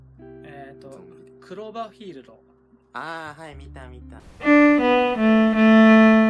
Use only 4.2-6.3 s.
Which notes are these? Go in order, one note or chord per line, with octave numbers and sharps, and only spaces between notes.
D4
B3
A3
A3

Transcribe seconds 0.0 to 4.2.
えっ、とゾ、ンビで。クローバーフィールドああ、はい、見た見た。